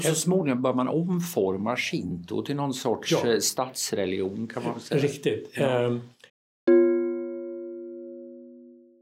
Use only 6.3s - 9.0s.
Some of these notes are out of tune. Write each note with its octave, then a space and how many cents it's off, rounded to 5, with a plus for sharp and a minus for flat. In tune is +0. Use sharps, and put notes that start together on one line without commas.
B3 +0 F4 -10 C#5 -20